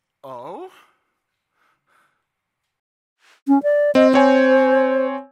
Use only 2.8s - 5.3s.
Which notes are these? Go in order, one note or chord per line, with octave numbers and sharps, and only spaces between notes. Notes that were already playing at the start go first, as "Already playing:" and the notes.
C#4
D5
C4 D#5
C4 C5 C#5 G#5